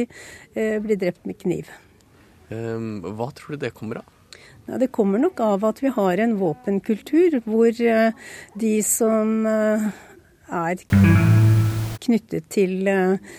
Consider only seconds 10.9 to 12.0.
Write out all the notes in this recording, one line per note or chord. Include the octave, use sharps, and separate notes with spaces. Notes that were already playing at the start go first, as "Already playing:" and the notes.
G2
E3
A2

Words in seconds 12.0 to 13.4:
knyttet til, eh,